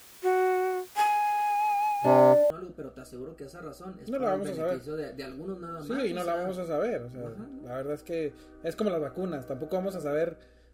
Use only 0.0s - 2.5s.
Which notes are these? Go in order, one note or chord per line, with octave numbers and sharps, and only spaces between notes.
F#4
G#5
C3 D4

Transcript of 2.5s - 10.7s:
o algo, pero te aseguro que esa razón es no la vamos a saber. De, algunos nada más. Sí, y no la vamos a saber, o sea, la verdad es que es como las vacunas, tampoco vamos a saber